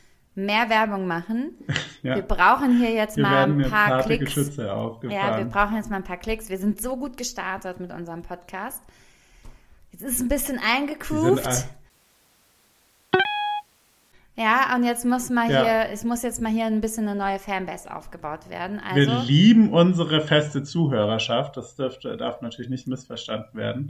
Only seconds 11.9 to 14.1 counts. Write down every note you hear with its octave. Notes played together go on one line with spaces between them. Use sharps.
F#4
G5
G#5